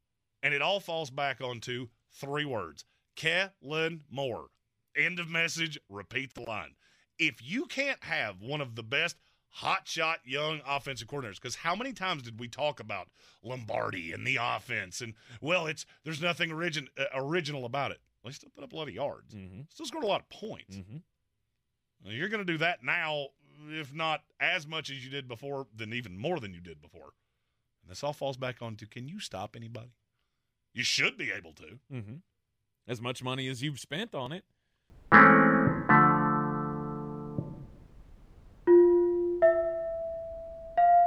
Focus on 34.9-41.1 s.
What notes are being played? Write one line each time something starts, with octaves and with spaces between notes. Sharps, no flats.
E3 G#3 A3 C4 C#4
D3 F3 A3
F4
E5
F5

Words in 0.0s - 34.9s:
And it all falls back onto three words Kellen Moore. End of message. Repeat the line. If you can't have one of the best hotshot young offensive coordinators, because how many times did we talk about Lombardi and the offense? And well, it's there's nothing origin, uh, original about it. Well, he still put up a lot of yards. Mm-hmm. Still scored a lot of points. Mm-hmm. Well, You're going to do that now, if not as much as you did before, then even more than you did before. And this all falls back onto can you stop anybody? You should be able to. Mm-hmm. As much money as you've spent on it